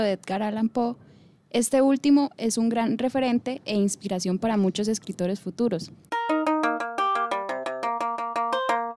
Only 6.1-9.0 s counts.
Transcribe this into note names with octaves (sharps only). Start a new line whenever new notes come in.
A#4
D#4
D#4
A#3
A#3
G4
A#3
G3
C3
C3
A#3
A#3
A#3
A#3
C5
A#3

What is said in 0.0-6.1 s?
de Edgar Allan Poe, este último es un gran referente e inspiración para muchos escritores futuros.